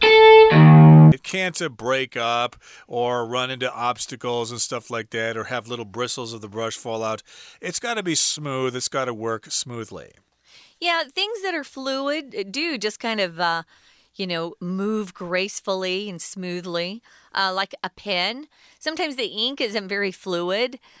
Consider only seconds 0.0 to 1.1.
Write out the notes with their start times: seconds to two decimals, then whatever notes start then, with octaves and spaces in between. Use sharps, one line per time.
0.03 A4
0.51 D#2